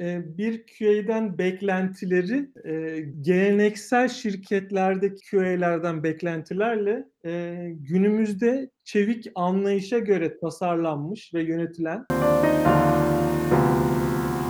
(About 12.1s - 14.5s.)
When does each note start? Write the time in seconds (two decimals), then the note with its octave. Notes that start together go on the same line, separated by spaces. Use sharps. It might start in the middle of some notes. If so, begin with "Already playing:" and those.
Already playing: D#2 D3 F3 C4 C5
12.22 D4 D5
12.43 D#4 D#5
12.65 D#2 D3 F3 F4 F5
13.51 D2 C3 F3 B3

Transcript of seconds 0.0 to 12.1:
e, bir QA'den beklentileri e, geleneksel şirketlerdeki QA'lerden beklentilerle e, günümüzde çevik anlayışa göre tasarlanmış ve yönetilen